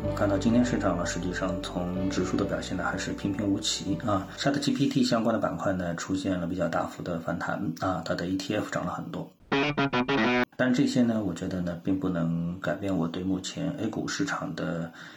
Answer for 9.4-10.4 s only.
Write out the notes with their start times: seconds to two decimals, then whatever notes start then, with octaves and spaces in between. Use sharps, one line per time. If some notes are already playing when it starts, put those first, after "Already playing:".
9.53 C#3
9.63 D3
9.78 C#3
9.94 B2
10.09 C#3
10.17 A2
10.24 B2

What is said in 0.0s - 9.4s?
我们看到今天市场呢，实际上从指数的表现呢，还是平平无奇啊。ChatGPT 相关的板块呢，出现了比较大幅的反弹啊，它的 ETF 涨了很多。